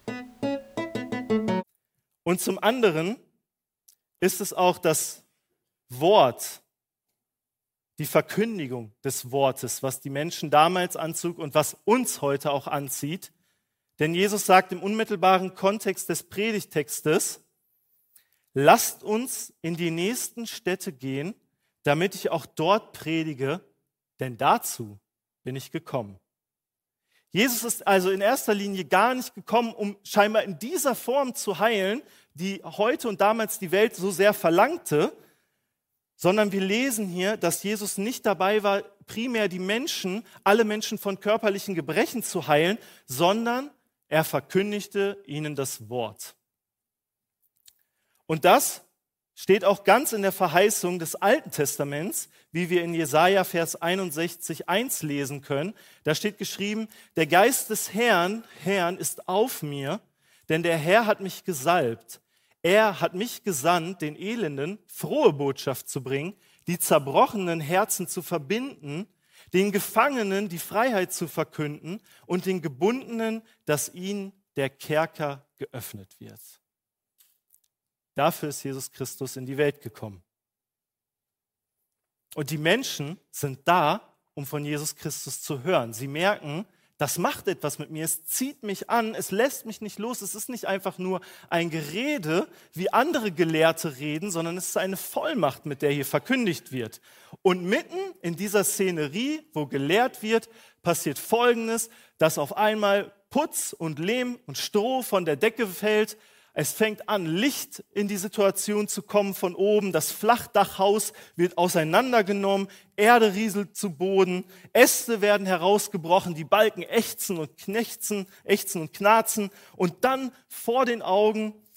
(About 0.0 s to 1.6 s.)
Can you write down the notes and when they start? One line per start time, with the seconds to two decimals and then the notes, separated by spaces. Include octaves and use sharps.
0.08 B3
0.43 C#4
0.77 E4
0.95 B3
1.12 B3
1.30 A3
1.48 F#3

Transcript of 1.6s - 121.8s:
Und zum anderen ist es auch das Wort, die Verkündigung des Wortes, was die Menschen damals anzog und was uns heute auch anzieht. Denn Jesus sagt im unmittelbaren Kontext des Predigtextes, lasst uns in die nächsten Städte gehen, damit ich auch dort predige, denn dazu bin ich gekommen. Jesus ist also in erster Linie gar nicht gekommen, um scheinbar in dieser Form zu heilen, die heute und damals die Welt so sehr verlangte, sondern wir lesen hier, dass Jesus nicht dabei war, primär die Menschen, alle Menschen von körperlichen Gebrechen zu heilen, sondern er verkündigte ihnen das Wort. Und das steht auch ganz in der Verheißung des Alten Testaments, wie wir in Jesaja Vers 61, 1 lesen können. Da steht geschrieben, der Geist des Herrn, Herrn ist auf mir, denn der Herr hat mich gesalbt. Er hat mich gesandt, den Elenden frohe Botschaft zu bringen, die zerbrochenen Herzen zu verbinden, den Gefangenen die Freiheit zu verkünden und den Gebundenen, dass ihnen der Kerker geöffnet wird. Dafür ist Jesus Christus in die Welt gekommen. Und die Menschen sind da, um von Jesus Christus zu hören. Sie merken, das macht etwas mit mir, es zieht mich an, es lässt mich nicht los, es ist nicht einfach nur ein Gerede, wie andere Gelehrte reden, sondern es ist eine Vollmacht, mit der hier verkündigt wird. Und mitten in dieser Szenerie, wo gelehrt wird, passiert Folgendes, dass auf einmal Putz und Lehm und Stroh von der Decke fällt, es fängt an, Licht in die Situation zu kommen von oben. Das Flachdachhaus wird auseinandergenommen. Erde rieselt zu Boden. Äste werden herausgebrochen. Die Balken ächzen und knechzen, ächzen und knarzen. Und dann vor den Augen